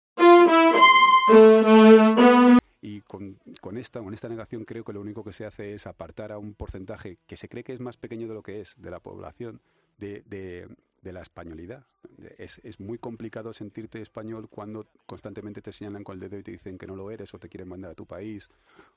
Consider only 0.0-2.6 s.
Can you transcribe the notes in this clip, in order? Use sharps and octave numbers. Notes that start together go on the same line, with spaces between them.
F4
E4
C6
A3
A3
B3